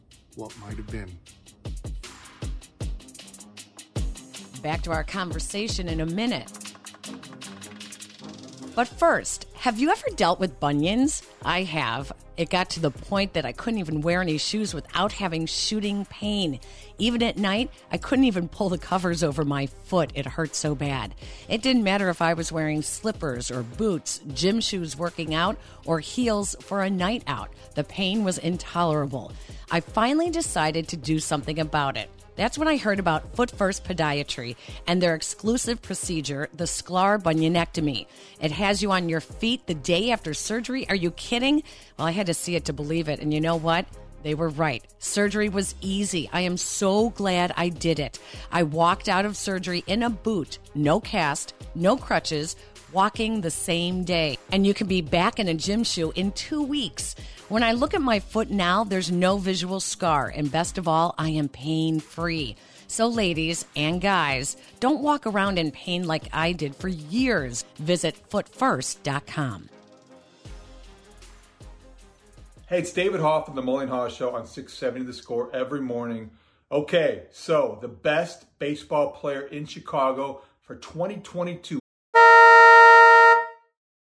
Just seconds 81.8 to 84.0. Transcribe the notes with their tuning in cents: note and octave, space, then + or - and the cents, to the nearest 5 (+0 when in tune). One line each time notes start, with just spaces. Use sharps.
A#4 -15 E5 -35